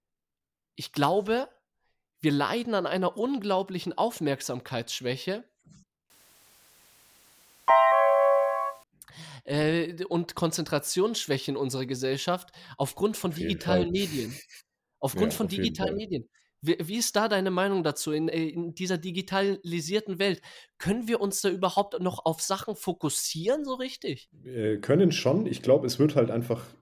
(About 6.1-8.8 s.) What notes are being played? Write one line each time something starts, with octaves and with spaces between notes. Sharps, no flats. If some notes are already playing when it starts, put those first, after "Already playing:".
E5 G5 A#5 C6
C#5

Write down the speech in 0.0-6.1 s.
ich glaube, wir leiden an einer unglaublichen Aufmerksamkeitsschwäche